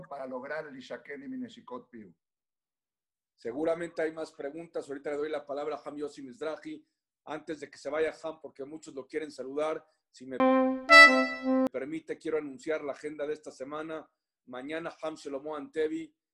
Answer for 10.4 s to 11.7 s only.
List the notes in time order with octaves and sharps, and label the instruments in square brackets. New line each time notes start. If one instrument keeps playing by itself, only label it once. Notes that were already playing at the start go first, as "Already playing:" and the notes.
Already playing: [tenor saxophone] C4
[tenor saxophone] D4 [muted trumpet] E5
[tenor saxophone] C4
C4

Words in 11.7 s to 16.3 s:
permite, quiero anunciar la agenda de esta semana. Mañana Ham Shelomo Antevi.